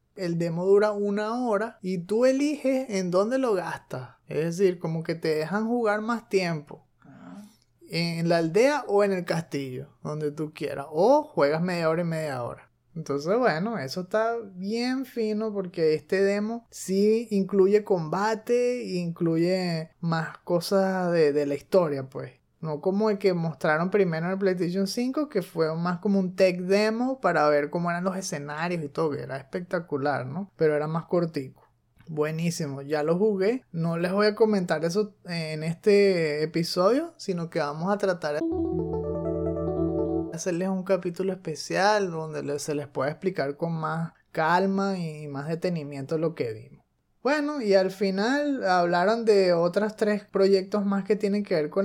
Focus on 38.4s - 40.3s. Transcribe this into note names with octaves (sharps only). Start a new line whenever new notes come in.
E4
E2 F#4
E4
F#4
E3
A4
E2 A4
D5
E3 D5
E5
E2 D5
E5
E3 D5
F#4
E2 E4
F#4
E3 A4
E4
F#4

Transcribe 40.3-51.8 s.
hacerles un capítulo especial donde se les pueda explicar con más calma y más detenimiento lo que vimos. Bueno, y al final hablaron de otros tres proyectos más que tienen que ver con